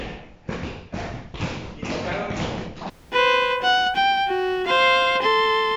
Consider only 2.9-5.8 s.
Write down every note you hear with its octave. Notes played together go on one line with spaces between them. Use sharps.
B4 C5
F#5
G5
F#4
C5 F5
A4 C6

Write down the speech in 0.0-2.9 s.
Y tocaron,